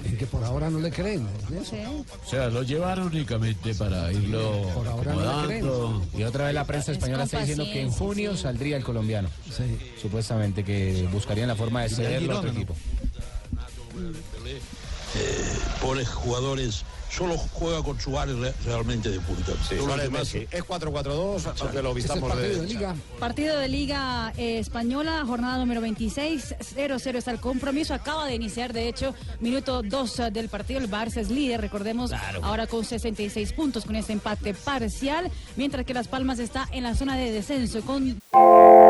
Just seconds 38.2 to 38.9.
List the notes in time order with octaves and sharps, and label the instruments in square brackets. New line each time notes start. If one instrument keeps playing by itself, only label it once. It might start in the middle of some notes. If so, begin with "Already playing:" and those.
[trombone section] A3 F4 A4 C5 [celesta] G5 C6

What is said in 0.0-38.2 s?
En que por ahora no le creen. ¿no? Sí. O sea, lo llevaron únicamente para irlo Por ahora no le acomodando. Y otra vez la prensa Es española está diciendo que en junio sí. saldría el colombiano. Supuestamente que buscarían la forma de cederlo a otro equipo. pobres jugadores, solo juega con Suárez re- realmente de punta. Sí, Suárez Messi. Es 4-4-2, aunque lo es vistamos partido de de Liga. Partido de Liga eh, Española, jornada número 26, 0-0 está el compromiso, acaba de iniciar, de hecho, minuto 2 del partido, el Barça es líder, recordemos, ahora con 66 puntos, con este empate parcial, mientras que Las Palmas está en la zona de descenso con